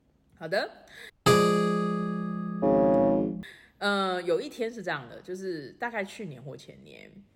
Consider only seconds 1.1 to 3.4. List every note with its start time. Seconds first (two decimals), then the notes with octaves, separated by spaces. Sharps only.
1.26 F3 G#3 G#4 D5
2.62 G#1 C#3